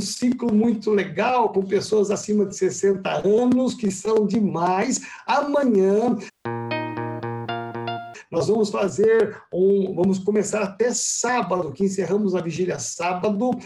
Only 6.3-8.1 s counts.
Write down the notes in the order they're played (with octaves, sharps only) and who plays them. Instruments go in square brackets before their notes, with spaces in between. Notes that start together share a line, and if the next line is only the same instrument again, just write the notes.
[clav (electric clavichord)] A#2
D#4 D#5
A#2
A#2
A#2 F5
A#2
F5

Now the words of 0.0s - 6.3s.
ciclo muito legal com pessoas acima de 60 anos, que são demais. Amanhã